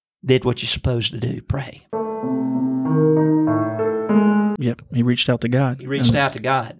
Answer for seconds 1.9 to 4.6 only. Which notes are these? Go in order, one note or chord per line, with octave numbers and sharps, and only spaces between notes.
A3
C3
C3
D#3
D#4
A2
A4
G#3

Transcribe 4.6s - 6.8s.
Yep, he reached out to God. He reached and, out to God.